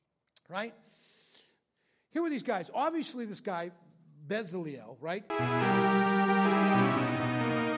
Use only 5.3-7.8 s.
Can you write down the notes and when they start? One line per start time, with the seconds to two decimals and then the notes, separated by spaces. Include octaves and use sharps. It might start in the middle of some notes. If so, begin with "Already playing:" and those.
Already playing: E4 G#4
5.39 B2
5.61 G3 G4 A#4
5.84 G3
6.06 G3
6.28 G3 G4 A#4
6.45 E4 G#4
6.51 G3
6.62 D#4 G4
6.74 B2 C#4 E4
6.96 B2 D#4
7.19 B2
7.41 A#3